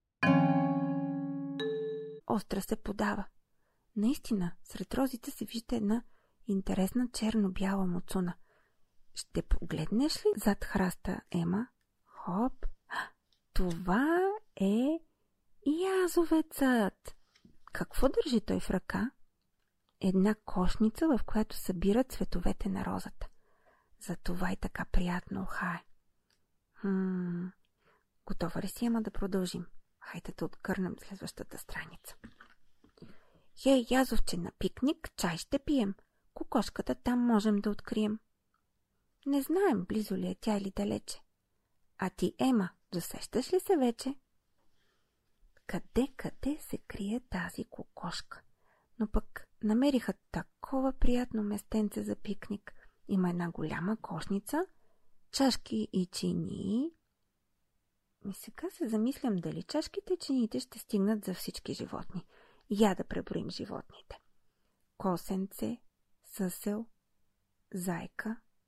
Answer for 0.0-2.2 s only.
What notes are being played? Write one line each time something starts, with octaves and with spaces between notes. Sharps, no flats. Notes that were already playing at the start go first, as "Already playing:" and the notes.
D#3 F3 C4 C#4 G5
A4